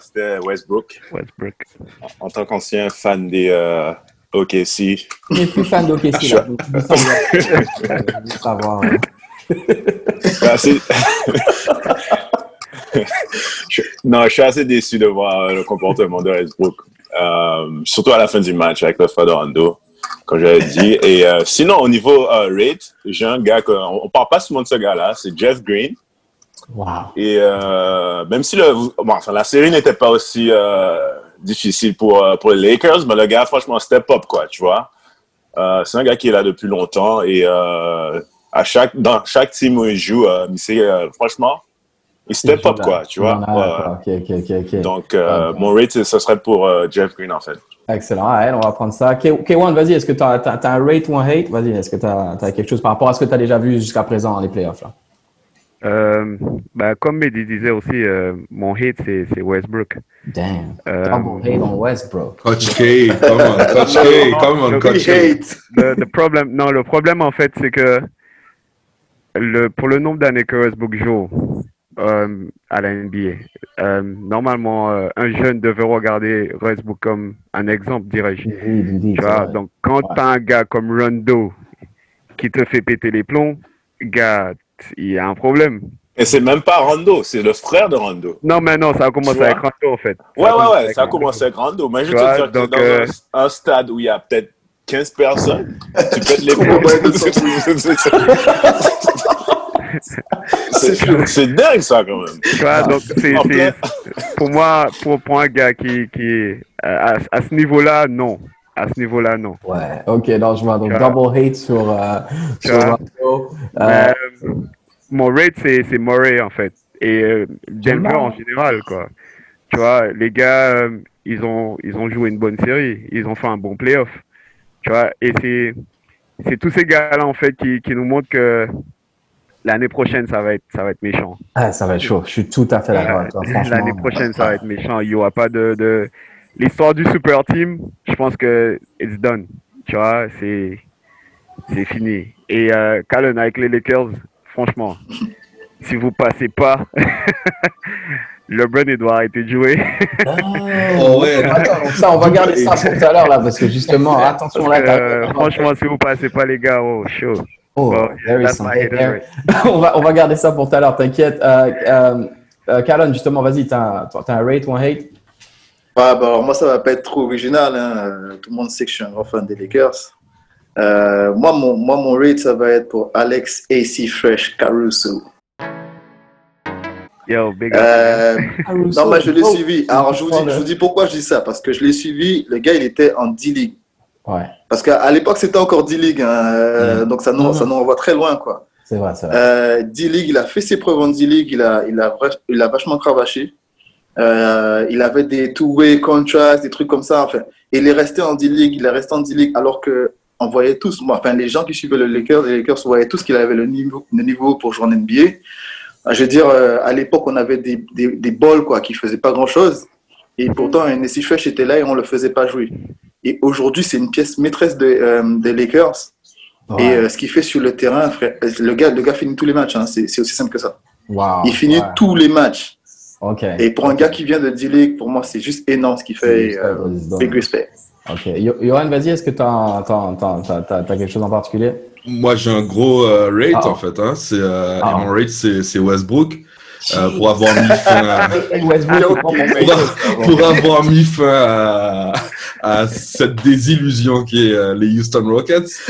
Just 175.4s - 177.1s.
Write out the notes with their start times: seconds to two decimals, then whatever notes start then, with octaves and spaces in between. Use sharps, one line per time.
175.60 C#3 E3 A3 C#4
176.66 F#2 D#3 G#3 D#4
176.84 E4